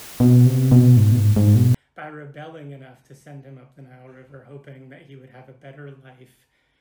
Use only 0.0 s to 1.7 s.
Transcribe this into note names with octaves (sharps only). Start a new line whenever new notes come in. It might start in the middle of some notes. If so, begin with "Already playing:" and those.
B2
C3
B2
G#2
B2
G#2
G#2
B2